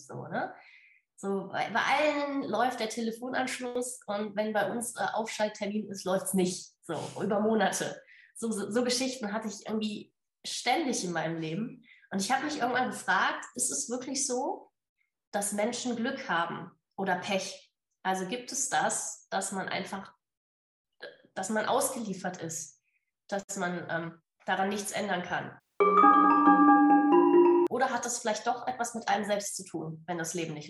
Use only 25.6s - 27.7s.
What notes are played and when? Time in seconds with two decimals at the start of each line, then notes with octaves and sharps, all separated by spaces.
25.80 G#4 D6
25.97 D#6
26.03 D4
26.13 D6
26.24 D4
26.30 A#5
26.46 D4 D6
26.68 D4
26.90 D4
27.12 F4 B5
27.34 F4
27.45 A#5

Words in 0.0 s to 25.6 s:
So, ne? So bei, bei allen läuft der Telefonanschluss und wenn bei uns äh, Aufschalttermin ist, läuft es nicht. So, über Monate. So, so, so Geschichten hatte ich irgendwie ständig in meinem Leben. Und ich habe mich irgendwann gefragt, ist es wirklich so, dass Menschen Glück haben oder Pech. Also gibt es das, dass man einfach, dass man ausgeliefert ist, dass man ähm, daran nichts ändern kann?